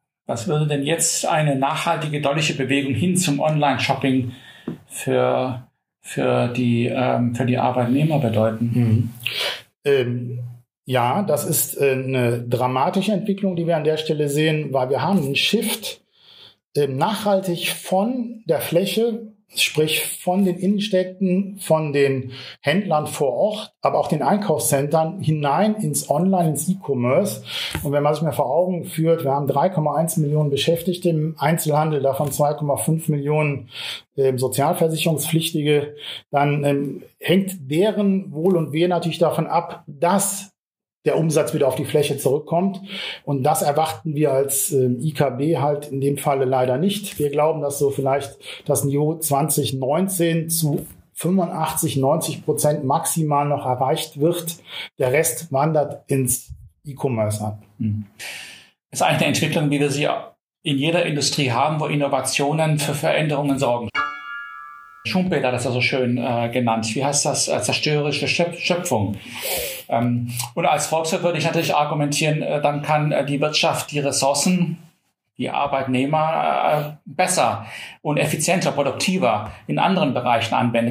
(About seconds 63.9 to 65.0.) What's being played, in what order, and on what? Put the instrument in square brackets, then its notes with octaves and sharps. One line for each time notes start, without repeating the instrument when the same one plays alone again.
[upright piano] D6 E6 F6 G#6 C#7 F7